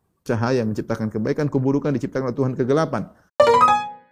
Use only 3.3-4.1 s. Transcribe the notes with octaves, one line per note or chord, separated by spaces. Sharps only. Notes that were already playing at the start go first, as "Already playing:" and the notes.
D5
A#4
B5
D#6
G#5